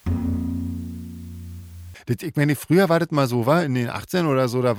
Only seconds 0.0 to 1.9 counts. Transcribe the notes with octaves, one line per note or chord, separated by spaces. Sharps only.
F2 A#3